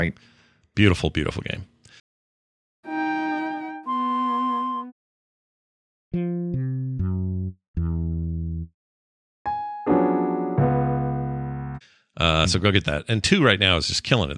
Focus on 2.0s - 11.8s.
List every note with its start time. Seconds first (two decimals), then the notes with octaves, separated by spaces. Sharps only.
2.87 D#4 G5
3.87 B3 C6
6.14 F3
6.54 C3
6.99 F#2
7.77 E2
9.46 G#5
9.86 F3 F#3 B3 C#4 D4 G#4
10.58 C#2 B3